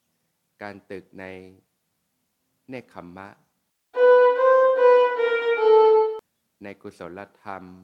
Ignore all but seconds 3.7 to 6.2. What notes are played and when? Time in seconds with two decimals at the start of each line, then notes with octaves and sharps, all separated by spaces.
3.95 B4
4.36 C5
4.76 B4
5.17 A#4
5.58 A4